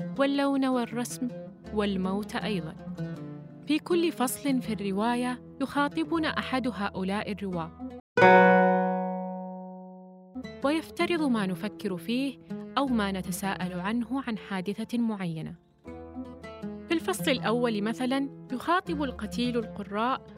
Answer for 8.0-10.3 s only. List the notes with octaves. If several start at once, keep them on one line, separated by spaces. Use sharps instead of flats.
F#3 B4